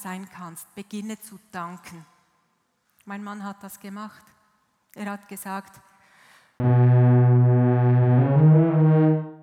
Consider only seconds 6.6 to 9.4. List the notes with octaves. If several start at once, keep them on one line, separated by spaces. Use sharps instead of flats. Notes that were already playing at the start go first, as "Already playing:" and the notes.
Already playing: B2
B2
C#3
D#3
E3
D#3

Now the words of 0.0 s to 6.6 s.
sein kannst. Beginne zu danken. Mein Mann hat das gemacht. Er hat gesagt,